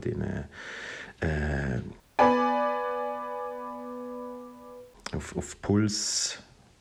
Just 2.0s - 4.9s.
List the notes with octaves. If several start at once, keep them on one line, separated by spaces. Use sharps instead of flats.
B3 B4 D5 G#5